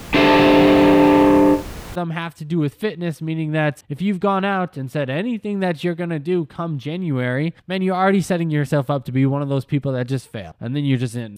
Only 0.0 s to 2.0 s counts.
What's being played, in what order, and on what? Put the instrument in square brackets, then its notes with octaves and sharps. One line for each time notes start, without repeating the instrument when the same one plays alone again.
[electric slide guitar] D4 G4 A4 C5 E5